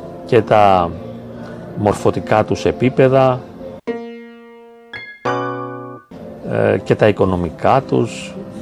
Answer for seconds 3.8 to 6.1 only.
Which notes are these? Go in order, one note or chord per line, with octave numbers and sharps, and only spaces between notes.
A#3
G#6 C7
B2 B3 C#4 C#6 D6 F#6